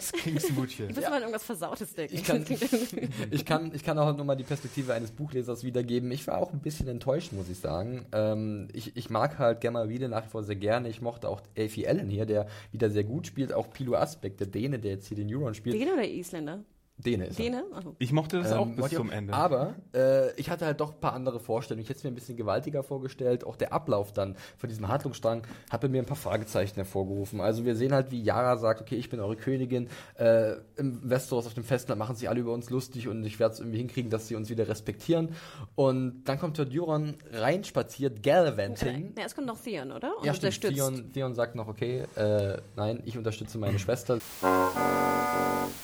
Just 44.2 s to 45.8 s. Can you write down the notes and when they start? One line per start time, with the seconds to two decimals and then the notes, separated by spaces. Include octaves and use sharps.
44.43 F#2 C#4 A#4 C5
44.75 F#1 B3 D4
45.32 F#1